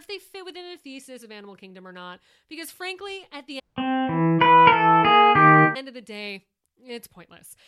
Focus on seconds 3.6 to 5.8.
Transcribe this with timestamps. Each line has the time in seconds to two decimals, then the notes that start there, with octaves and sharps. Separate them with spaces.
3.78 C4
4.09 E3
4.41 E3 B4
4.67 A#4
4.72 E3 A4
5.04 A#3 G#4
5.35 D#3 G4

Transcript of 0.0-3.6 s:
if they fit within the thesis of Animal Kingdom or not, because frankly, at the